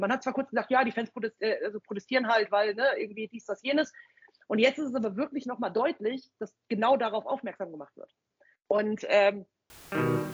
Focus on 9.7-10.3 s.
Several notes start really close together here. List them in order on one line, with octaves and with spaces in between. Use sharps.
G3 D#3 B2